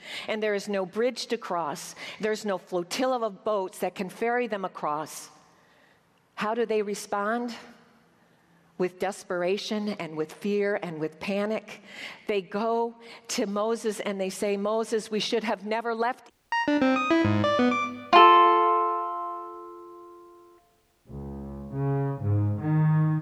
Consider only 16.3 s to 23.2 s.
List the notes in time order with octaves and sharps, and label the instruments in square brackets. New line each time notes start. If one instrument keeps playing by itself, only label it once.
[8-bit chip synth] A#5
D4
C4
D#6
E4
G#2
D5
B3
D6
[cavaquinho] F4 A4
[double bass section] C#2
C#3
G#2
D#3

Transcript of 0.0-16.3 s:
and there is no bridge to cross, there's no flotilla of boats that can ferry them across, how do they respond? with desperation and with fear and with panic. They go to Moses and they say, Moses, we should have never left